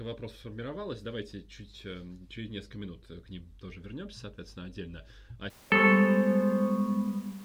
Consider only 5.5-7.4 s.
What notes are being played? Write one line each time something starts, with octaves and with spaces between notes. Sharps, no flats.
G3 G#3 B3 A4 C5 C#5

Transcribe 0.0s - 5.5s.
вопросов сформировалось. Давайте чуть э, через несколько минут к ним тоже вернемся, соответственно, отдельно. А